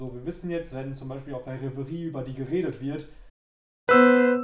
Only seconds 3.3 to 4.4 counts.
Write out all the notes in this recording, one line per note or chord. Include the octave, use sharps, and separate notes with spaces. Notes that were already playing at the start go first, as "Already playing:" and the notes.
B3 B4 C5 E6